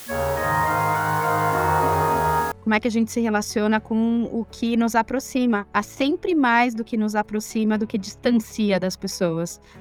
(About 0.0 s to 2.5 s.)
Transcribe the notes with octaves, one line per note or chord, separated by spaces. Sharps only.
D#2 C#3 C#5
G#2 D#3 D#5
G#2 D#3 F5
G#2 D#3 F#5
G#2 D#3 F5
F2 D#3 F#4
F#2 D#3 G#4
D#2 D#3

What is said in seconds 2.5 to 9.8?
como é que a gente se relaciona com o que nos aproxima. Há sempre mais do que nos aproxima do que distancia das pessoas.